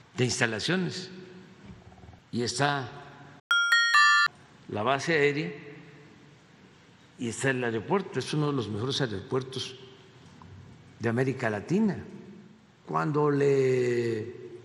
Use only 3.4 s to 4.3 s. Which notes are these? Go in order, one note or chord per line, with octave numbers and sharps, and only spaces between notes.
F6
F6 A#6
D6 A6